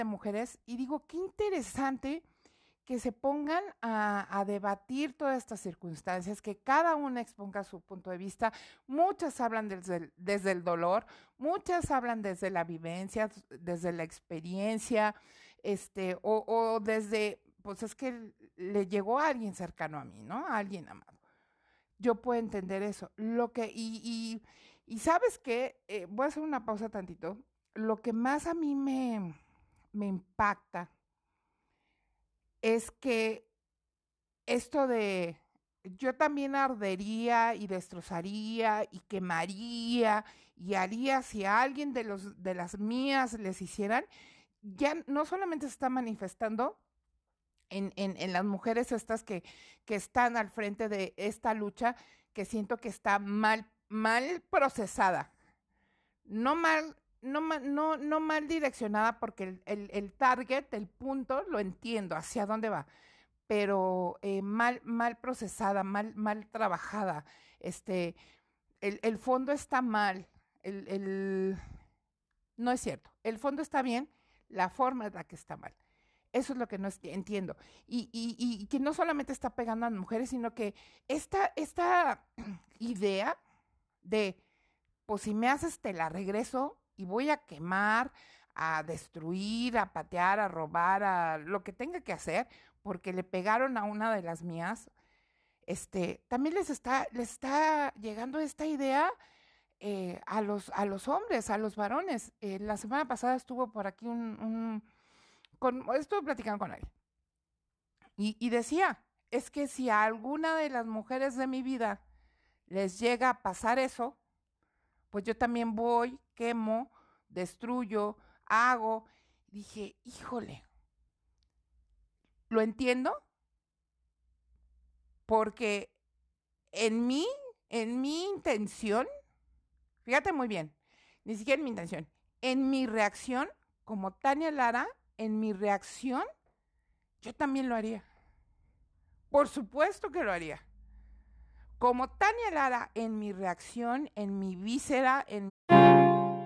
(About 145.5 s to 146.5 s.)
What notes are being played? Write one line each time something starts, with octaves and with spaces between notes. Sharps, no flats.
C#3 G3 C#4 F4